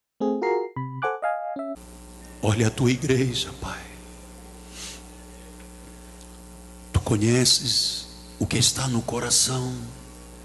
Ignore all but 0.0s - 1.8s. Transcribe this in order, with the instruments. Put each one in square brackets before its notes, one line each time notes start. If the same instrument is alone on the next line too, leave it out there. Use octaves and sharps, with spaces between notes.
[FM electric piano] A3 C4 G#4
F4 F#4 G#4 A#4 A#5 C7
C3 B5
A4 C5 F#5 G#5 D6 F#6
D#5 F5 G#5
C#4 E5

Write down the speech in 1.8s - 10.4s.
olha a tua igreja, Pai. Tu conheces o que está no coração,